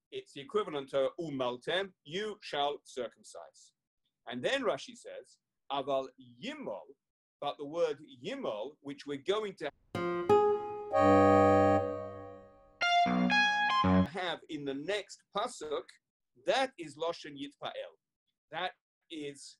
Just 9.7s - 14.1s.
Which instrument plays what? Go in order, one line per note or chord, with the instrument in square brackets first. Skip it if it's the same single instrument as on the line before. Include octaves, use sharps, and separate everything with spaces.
[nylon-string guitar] F3
G#4
[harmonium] G2 C#5 D#5 G5
[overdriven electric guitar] F5
B1
G#5
C6
F#2